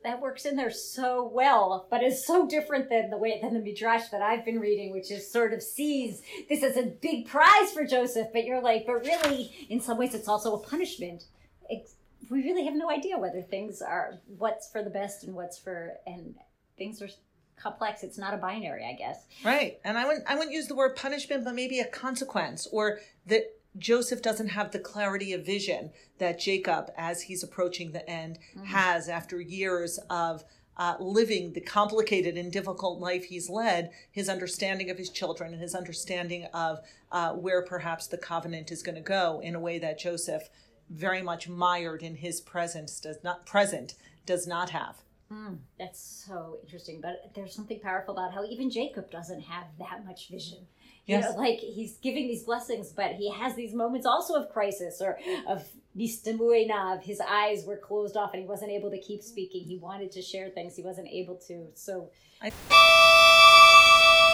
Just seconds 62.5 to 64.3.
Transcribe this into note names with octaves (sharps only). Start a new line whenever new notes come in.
E5 D6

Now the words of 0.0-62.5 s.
That works in there so well, but it's so different than the way than the midrash that I've been reading, which is sort of sees this as a big prize for Joseph. But you're like, but really, in some ways, it's also a punishment. It's, we really have no idea whether things are what's for the best and what's for and things are complex. It's not a binary, I guess. Right. And I wouldn't I wouldn't use the word punishment, but maybe a consequence or that Joseph doesn't have the clarity of vision that Jacob, as he's approaching the end, mm-hmm. has after years of uh, living the complicated and difficult life he's led, his understanding of his children and his understanding of uh, where perhaps the covenant is going to go in a way that Joseph, very much mired in his presence, does not present does not have. Mm, that's so interesting. But there's something powerful about how even Jacob doesn't have that much vision. You yes. know, like he's giving these blessings, but he has these moments also of crisis or of nistamuenav. His eyes were closed off and he wasn't able to keep speaking. He wanted to share things. He wasn't able to. So I